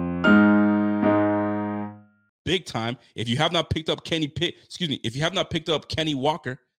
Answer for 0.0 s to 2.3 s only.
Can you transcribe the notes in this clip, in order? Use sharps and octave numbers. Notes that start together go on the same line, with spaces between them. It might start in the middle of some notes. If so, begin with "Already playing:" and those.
Already playing: F2
G#2 G#3 D#4 F6
G#2 G#3 D#4